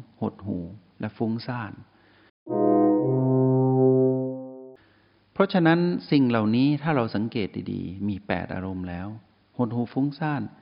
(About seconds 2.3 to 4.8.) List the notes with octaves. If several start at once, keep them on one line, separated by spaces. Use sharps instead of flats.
B2 G#3 B3 D#4 F4
C3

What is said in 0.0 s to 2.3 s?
หดหูและฟุ้งซ่าน